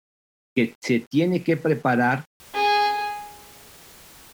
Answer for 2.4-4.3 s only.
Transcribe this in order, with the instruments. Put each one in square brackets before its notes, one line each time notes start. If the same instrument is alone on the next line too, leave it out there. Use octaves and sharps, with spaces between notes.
[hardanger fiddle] G#4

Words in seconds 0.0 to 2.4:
que se tiene que preparar